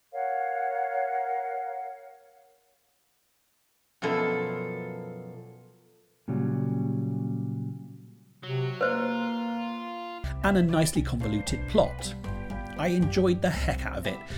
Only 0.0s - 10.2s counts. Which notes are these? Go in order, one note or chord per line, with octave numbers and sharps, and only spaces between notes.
A#4 C#5 F5 F#5
F#2 B2 F3 A4
A#2 C#3 F#3 G3
C3 F#3
A#3 F4 B4 C5